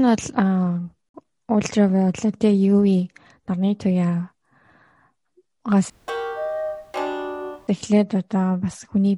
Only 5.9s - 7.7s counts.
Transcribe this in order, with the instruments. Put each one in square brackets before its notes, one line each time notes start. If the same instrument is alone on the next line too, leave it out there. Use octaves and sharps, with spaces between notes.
[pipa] F#4 G4 [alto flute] A#4
[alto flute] D#5
[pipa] G3 G#3 D4 [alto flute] F#4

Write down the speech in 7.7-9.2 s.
эхлээд одоо бас хүний